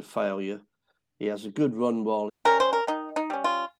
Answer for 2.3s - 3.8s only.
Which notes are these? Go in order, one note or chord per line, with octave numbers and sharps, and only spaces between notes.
G3 C#4 A#4
C5
A#4
D#3 D#4
D#4
G3 C#4
F4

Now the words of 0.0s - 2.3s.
failure. He has a good run while